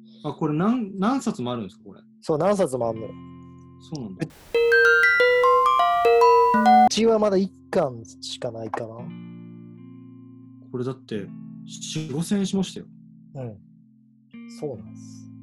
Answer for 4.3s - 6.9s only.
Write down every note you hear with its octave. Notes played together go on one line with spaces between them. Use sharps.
A#4
G6
F6
B6
B4
C6
D6
F5
A#4
B5
A3
F#5